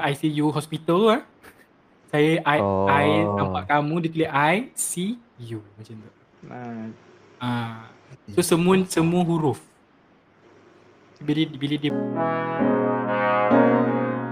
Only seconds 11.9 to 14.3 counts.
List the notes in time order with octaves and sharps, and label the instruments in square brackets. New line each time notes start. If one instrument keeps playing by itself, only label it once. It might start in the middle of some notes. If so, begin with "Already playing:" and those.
Already playing: [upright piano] B2 G#3 C#4
[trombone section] E3
[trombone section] G#2 [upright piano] B2 G#3 C#4
[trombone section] G#2
[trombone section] G#2 [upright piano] B2 A#3 C#4
[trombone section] G#2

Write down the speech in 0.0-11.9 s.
ICU hospital ah. Saya I, Oh. I nampak kamu dia tulis I C U macam tu. Ah, Ah. So semua semua huruf. Bila bila dia